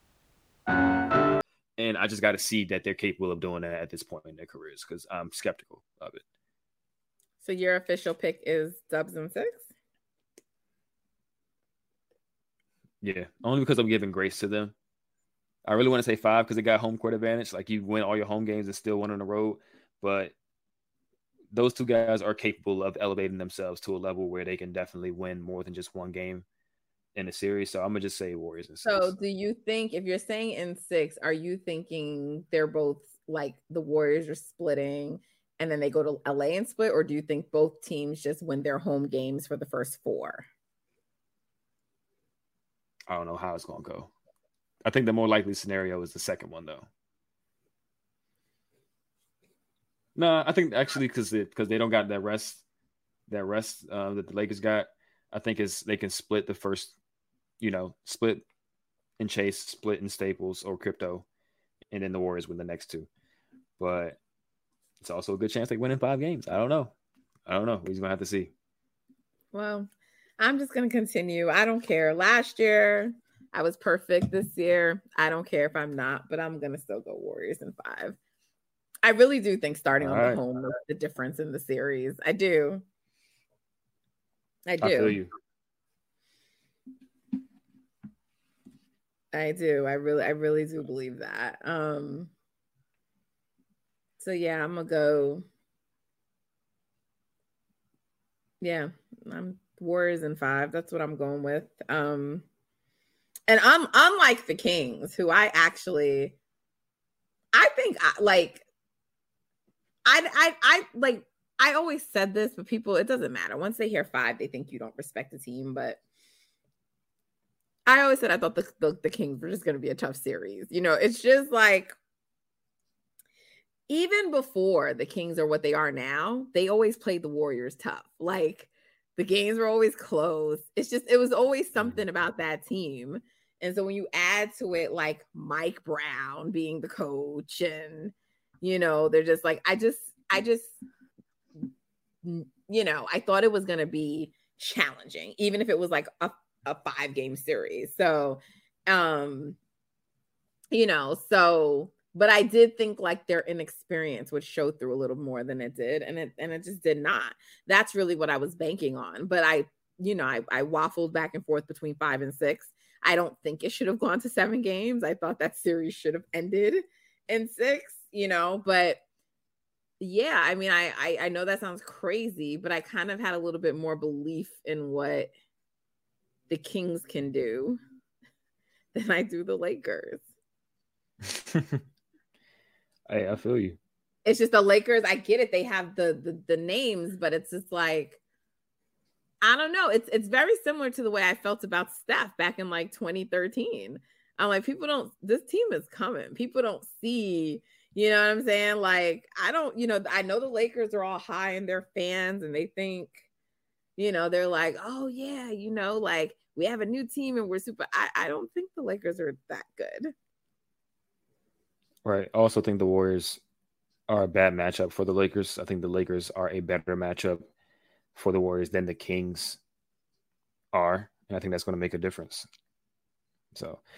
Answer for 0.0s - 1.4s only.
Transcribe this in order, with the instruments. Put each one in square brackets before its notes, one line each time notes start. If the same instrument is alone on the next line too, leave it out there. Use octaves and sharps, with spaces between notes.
[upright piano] D#1 F#2 C#4 [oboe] F#5
[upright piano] B1 D3 G3 [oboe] E5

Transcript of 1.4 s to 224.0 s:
And I just got to see that they're capable of doing that at this point in their careers because I'm skeptical of it. So your official pick is Dubs and six? Yeah, only because I'm giving grace to them. I really want to say five because they got home court advantage. Like you win all your home games and still win on the road, but those two guys are capable of elevating themselves to a level where they can definitely win more than just one game in a series. So I'm gonna just say Warriors and six. So do you think if you're saying in six, are you thinking they're both like the Warriors are splitting and then they go to LA and split, or do you think both teams just win their home games for the first four? I don't know how it's gonna go. I think the more likely scenario is the second one though. No, I think actually because because they don't got that rest, that rest uh, that the Lakers got. I think is they can split the first, you know, split and Chase, split in Staples or Crypto, and then the Warriors win the next two. But it's also a good chance they win in five games. I don't know. I don't know. We're just gonna have to see. Well, I'm just gonna continue. I don't care. Last year, I was perfect this year. I don't care if I'm not, but I'm gonna still go Warriors in five. I really do think starting All on right. the home is the difference in the series. I do. I do. I feel you. I do. I really, I really do believe that. Um. So yeah, I'm gonna go. Yeah, I'm Warriors in five. That's what I'm going with. Um, and I'm unlike the Kings, who I actually, I think I like. I I I like. I always said this, but people, it doesn't matter. Once they hear five, they think you don't respect the team. But I always said I thought the, the, the Kings were just going to be a tough series. You know, it's just like even before the Kings are what they are now, they always played the Warriors tough. Like the games were always close. It's just it was always something about that team. And so when you add to it like Mike Brown being the coach and you know, they're just like I just I just you know, I thought it was going to be challenging even if it was like a a five game series. So, um, you know, so but I did think like their inexperience would show through a little more than it did, and it and it just did not. That's really what I was banking on. But I, you know, I, I waffled back and forth between five and six. I don't think it should have gone to seven games. I thought that series should have ended in six, you know, but yeah, I mean, I, I I know that sounds crazy, but I kind of had a little bit more belief in what the Kings can do than I do the Lakers. Hey, I feel you. It's just the Lakers. I get it; they have the the, the names, but it's just like I don't know. It's it's very similar to the way I felt about Steph back in like 2013. I'm like, people don't. This team is coming. People don't see. You know what I'm saying? Like, I don't. You know, I know the Lakers are all high in their fans, and they think, you know, they're like, oh yeah, you know, like we have a new team and we're super. I I don't think the Lakers are that good. Right. I also think the Warriors are a bad matchup for the Lakers. I think the Lakers are a better matchup for the Warriors than the Kings are. And I think that's going to make a difference. So